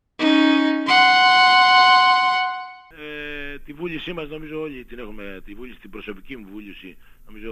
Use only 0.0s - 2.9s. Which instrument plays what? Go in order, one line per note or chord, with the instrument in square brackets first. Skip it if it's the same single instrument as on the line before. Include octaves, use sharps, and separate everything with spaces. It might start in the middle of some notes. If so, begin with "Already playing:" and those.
[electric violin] C#4 D#4
F#5 C6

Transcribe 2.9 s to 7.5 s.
Ε, τη βούλησή μας νομίζω όλοι την έχουμε, τη βούληση, την προσωπική μου βούληση νομίζω